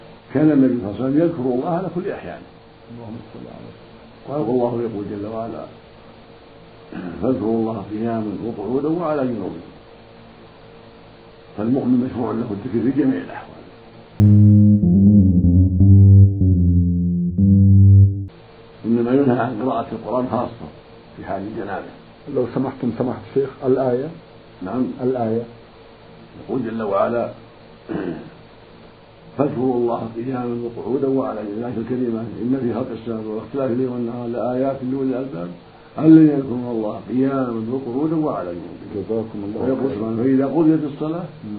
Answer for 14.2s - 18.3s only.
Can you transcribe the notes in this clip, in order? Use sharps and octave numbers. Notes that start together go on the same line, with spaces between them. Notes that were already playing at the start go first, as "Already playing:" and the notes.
Already playing: G#2
F2
G2
G#2
F#2
F2
F2
F#2
G2
F#2
F2
G2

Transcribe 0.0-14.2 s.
كان النبي صلى الله عليه وسلم يذكر الله على كل احيانه اللهم صل على وسلم والله يقول جل وعلا فاذكروا الله قياما وقعودا وعلى جنوبهم فالمؤمن مشروع له الذكر في جميع الأحوال.